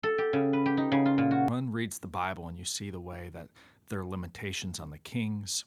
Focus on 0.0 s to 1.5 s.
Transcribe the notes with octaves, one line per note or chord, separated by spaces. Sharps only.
A4
G4
C#3
B4
G4
D#4
C#3
F4
A#2
F#4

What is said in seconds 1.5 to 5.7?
one reads the Bible and you see the way that there are limitations on the kings,